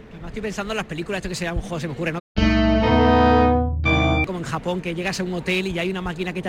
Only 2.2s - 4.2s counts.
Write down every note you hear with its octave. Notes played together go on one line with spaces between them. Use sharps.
B1 A2 G3 A3 D#4
D#2 A2 C#3 B3 D#4
C2 D#3 D6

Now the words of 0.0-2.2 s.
estoy pensando en las películas, esto que se llama un juego, se me ocurre, ¿no?